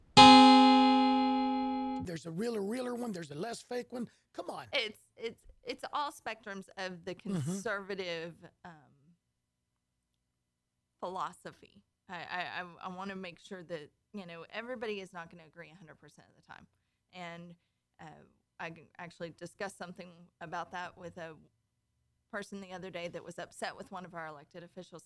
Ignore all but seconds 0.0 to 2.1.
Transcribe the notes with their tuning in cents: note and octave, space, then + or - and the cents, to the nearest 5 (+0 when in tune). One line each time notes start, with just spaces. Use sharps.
C4 -20 G#4 +0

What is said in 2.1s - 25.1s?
There's a realer, realer one. There's a less fake one. Come on. It's it's it's all spectrums of the Mm-hmm. conservative um, philosophy. I I, I, I want to make sure that you know everybody is not going to agree 100 percent of the time, and uh, I can actually discussed something about that with a person the other day that was upset with one of our elected officials.